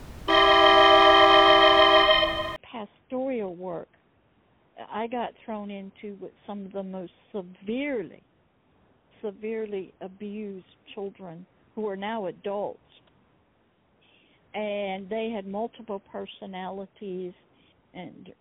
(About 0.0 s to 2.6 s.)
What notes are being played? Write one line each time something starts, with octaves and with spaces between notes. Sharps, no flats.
E4 G4 D#5 C6